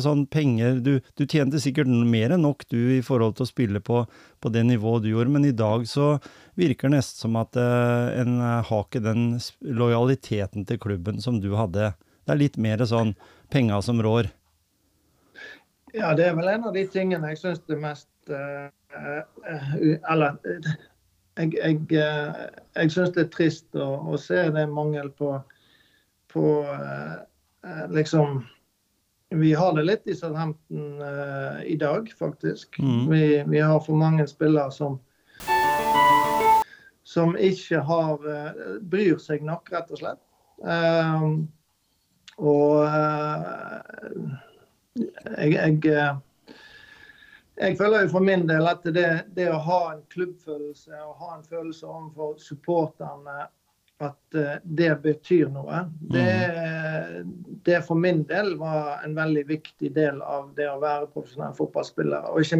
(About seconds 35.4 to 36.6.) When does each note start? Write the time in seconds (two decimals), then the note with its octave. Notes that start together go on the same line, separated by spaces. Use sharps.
35.48 F#4 A5
35.63 D3
35.79 A3
35.94 D3 B5
36.09 D3
36.24 A3
36.40 A4